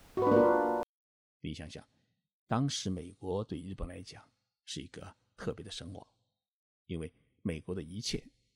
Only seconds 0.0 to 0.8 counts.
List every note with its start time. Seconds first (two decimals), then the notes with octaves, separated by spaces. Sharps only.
0.17 F#4
0.22 B4
0.27 D4
0.32 A#3
0.36 F4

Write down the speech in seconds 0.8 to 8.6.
你想想，当时美国对日本来讲是一个特别的神往，因为美国的一切